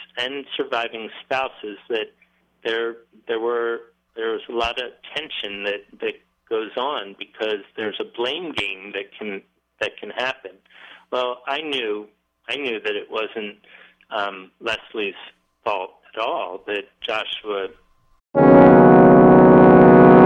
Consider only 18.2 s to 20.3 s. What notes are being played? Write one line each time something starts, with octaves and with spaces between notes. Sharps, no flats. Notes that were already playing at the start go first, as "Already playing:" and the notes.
D#2 C#3 F#3 B3 C#4